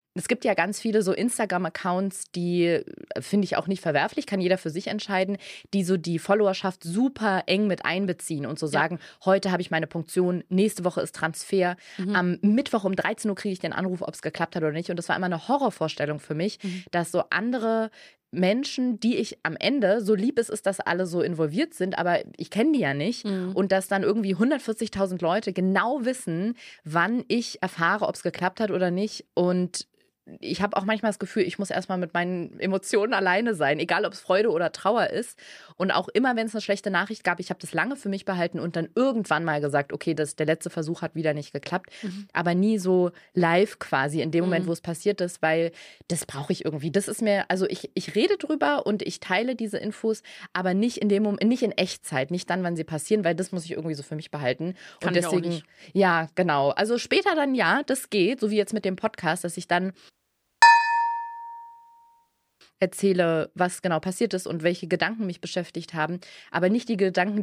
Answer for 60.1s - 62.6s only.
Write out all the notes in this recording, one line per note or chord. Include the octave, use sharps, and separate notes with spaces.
A#5 A6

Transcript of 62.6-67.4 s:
erzähle, was genau passiert ist und welche Gedanken mich beschäftigt haben, aber nicht die Gedanken,